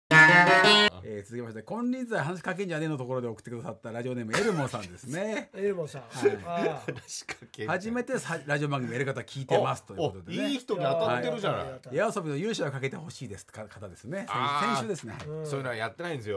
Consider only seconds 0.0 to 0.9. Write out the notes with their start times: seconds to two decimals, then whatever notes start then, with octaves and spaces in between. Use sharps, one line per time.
0.11 D#3
0.28 F3
0.47 F#3
0.64 G#3